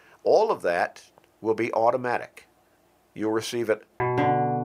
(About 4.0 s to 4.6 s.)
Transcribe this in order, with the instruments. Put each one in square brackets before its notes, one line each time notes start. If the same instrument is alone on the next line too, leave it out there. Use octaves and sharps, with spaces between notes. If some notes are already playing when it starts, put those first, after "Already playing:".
Already playing: [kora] B2
D3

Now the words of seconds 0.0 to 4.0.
All of that will be automatic. You'll receive it